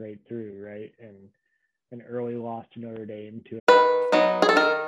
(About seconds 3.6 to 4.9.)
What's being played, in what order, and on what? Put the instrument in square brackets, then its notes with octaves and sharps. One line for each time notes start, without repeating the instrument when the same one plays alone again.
[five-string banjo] D#3 B4
F#3 B3 D#4
G#4
A4
D#3 A#4